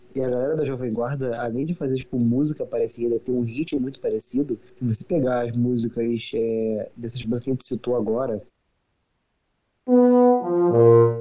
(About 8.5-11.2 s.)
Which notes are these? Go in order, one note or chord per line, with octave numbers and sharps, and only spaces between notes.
B3
F3
A#2